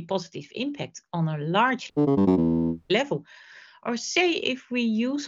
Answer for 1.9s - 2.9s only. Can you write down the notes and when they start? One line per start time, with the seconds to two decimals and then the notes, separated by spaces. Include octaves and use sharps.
1.97 D3
2.07 C#3
2.17 G2
2.27 F#2
2.37 E2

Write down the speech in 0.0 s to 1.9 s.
positive impact on a large